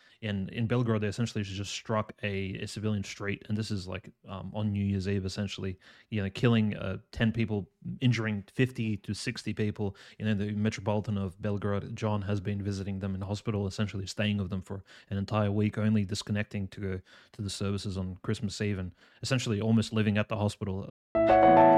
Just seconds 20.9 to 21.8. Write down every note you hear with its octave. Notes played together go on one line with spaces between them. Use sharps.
A2 E5
C#5 F#5
E3 B3 C#5 F#5
E5 A5